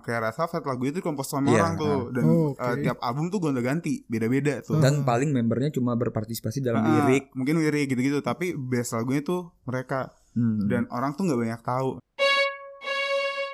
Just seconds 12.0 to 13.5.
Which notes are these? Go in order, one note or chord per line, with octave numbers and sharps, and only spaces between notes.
C#5
C#5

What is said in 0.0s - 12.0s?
Kayak Red Velvet lagu itu kompos sama Iya, orang tuh. Dan Oh, eh, tiap album tuh gonta-ganti, beda-beda tuh. dan paling membernya cuma berpartisipasi dalam Ah, lirik mungkin lirik gitu-gitu, tapi base lagunya tuh mereka Hmm. dan orang tuh nggak banyak tahu.